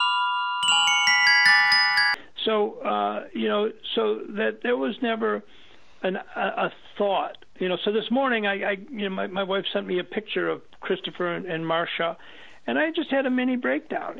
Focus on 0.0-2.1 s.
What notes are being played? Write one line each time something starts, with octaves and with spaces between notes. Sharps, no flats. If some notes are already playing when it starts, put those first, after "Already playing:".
Already playing: B5 D6 F6 F7
F#7
G#5 C#6 F6 F7
C#7
B6
G#6
G#5 D6 F#6 A6
A6
G#6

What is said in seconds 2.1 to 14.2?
So uh, you know, so that there was never an, a, a thought. You know, so this morning I, I you know, my my wife sent me a picture of Christopher and, and Marcia and I just had a mini breakdown.